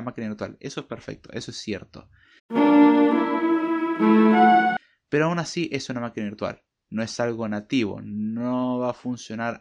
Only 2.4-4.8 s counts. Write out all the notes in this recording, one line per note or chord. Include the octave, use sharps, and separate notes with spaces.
A#3 D4
E4
A3 E4
F#5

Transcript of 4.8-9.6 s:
Pero aún así es una máquina virtual no es algo nativo, no va a funcionar